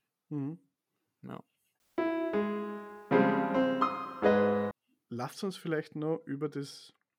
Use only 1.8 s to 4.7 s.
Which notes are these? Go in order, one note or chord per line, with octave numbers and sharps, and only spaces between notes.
E4
G#3
C#3 F3 G3 G#3 C4
C4
C6 D#6
G#2 G#3 B4 D#5